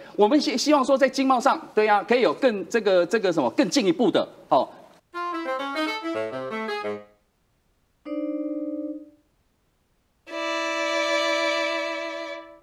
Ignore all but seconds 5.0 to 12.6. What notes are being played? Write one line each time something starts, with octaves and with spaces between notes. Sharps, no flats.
F4
E4
C4
C#4
D#4
A4
E4
A2
C3
A3
G#4
G#2
D4 D#4 C5 D5
E4 D5